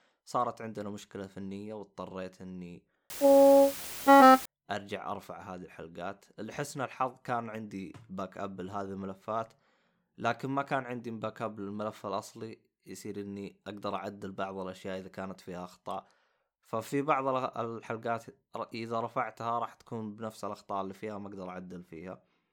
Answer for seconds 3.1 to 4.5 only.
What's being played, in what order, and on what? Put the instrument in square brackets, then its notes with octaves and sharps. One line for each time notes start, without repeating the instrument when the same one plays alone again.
[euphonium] C#4
[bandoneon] C#4
C4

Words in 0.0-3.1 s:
صارت عندنا مشكلة فنية واضطريت إني